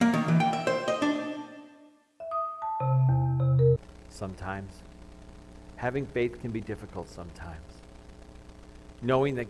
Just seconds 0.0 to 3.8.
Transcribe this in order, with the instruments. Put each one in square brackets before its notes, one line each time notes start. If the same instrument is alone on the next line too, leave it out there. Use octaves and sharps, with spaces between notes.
[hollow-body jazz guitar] A#3
D#3
E3
G5
E5
C5
D#5
D4
[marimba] E5
D#6
A5
C3
E2
C3
A#4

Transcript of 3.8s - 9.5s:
sometimes. Having faith can be difficult sometimes. Knowing that